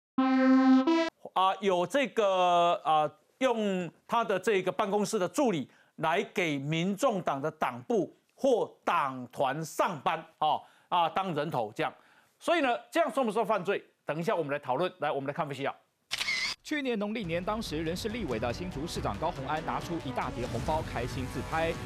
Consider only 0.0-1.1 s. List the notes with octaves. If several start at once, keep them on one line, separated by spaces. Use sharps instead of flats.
C4
E4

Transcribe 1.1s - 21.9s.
啊有这个啊用他的这个办公室的助理来给民众党的党部或党团上班啊啊当人头这样，所以呢这样算不算犯罪？等一下，我们来讨论。来，我们来看分析啊。去年农历年，当时仍是立委的新竹市长高鸿安拿出一大叠红包，开心自拍。